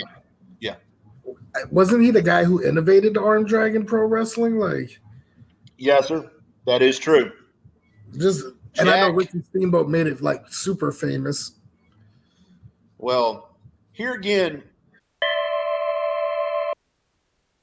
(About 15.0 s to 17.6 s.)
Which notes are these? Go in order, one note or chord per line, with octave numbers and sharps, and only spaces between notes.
D5 E5 C6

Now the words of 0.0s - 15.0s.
Yeah. Wasn't he the guy who innovated the arm drag in pro wrestling? Like, Yes, sir. That is true. just and I know Jack- Ricky Steamboat made it like super famous. Well, here again,